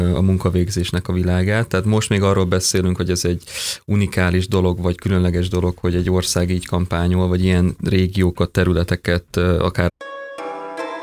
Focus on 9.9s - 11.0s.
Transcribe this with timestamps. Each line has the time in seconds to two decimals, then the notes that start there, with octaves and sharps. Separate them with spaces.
10.01 C#5
10.38 E3 G3 D4
10.77 E4 A#4 C5 A5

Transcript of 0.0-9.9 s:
a munkavégzésnek a világát. Tehát most még arról beszélünk, hogy ez egy unikális dolog, vagy különleges dolog, hogy egy ország így kampányol, vagy ilyen régiókat, területeket, akár